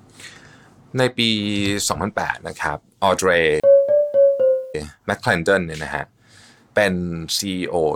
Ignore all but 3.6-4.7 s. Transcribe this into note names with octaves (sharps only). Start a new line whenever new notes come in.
C#5
D5
C#5
C5